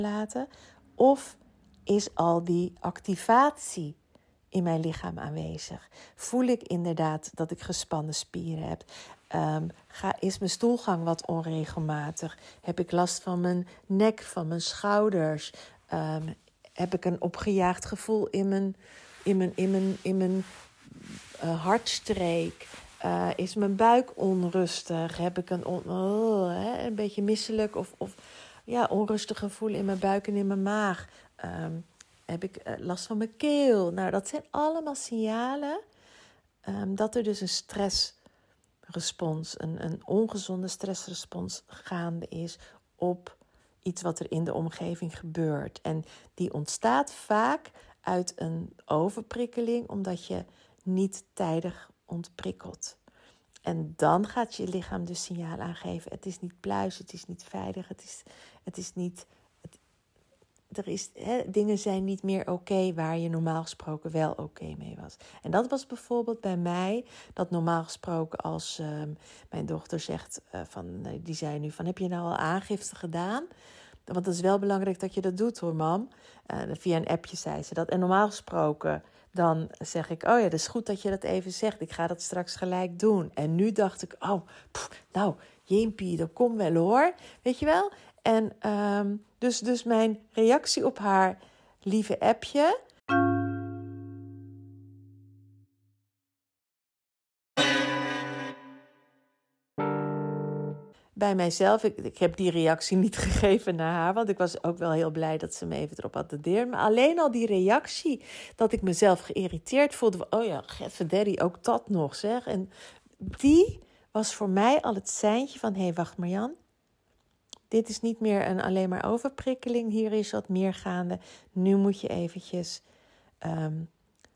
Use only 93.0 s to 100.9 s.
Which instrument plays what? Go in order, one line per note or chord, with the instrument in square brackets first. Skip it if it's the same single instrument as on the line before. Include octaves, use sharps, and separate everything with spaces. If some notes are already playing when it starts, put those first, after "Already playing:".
[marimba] G#2 C#4 F4 F5 G6
[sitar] C3 B3 D4
[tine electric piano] D3 G3 A4 A#4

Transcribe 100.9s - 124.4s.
bij mijzelf. Ik, heb die reactie niet gegeven naar haar, want ik was ook wel heel blij dat ze me even erop attendeerde. Maar alleen al die reactie, dat ik mezelf geïrriteerd voelde. oh ja, Daddy, ook dat nog zeg. En die was voor mij al het seintje van: hé, hey, wacht Marjan. Dit is niet meer een alleen maar overprikkeling. Hier is wat meer gaande. Nu moet je eventjes um,